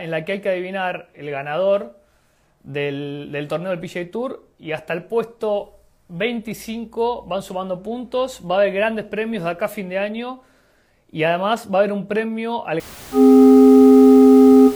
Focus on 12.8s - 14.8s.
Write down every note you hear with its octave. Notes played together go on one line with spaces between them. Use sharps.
C4 G#4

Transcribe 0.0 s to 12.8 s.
en la que hay que adivinar el ganador del, torneo del PGA Tour y hasta el puesto 25 van sumando puntos. Va a haber grandes premios de acá a fin de año y además va a haber un premio al